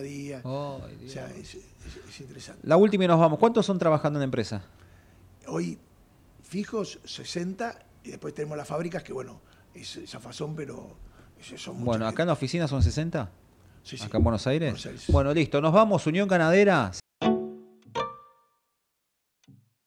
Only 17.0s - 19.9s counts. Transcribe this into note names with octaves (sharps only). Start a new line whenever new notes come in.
D3 E3 A3 F#4
A#4 C5 D5